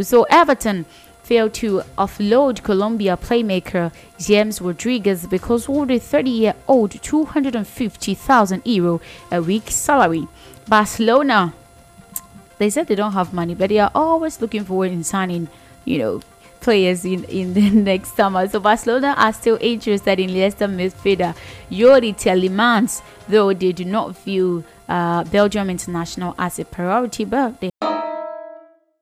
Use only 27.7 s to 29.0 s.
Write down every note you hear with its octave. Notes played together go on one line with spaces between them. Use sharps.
D#4 E4 D#5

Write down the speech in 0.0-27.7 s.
So Everton failed to offload Colombia playmaker James Rodriguez because of the 30-year-old 250,000 euro a week salary. Barcelona they said they don't have money, but they are always looking forward in signing, you know, players in, in the next summer. So Barcelona are still interested in Leicester midfielder Youri Tielemans, though they do not view uh, Belgium international as a priority, but they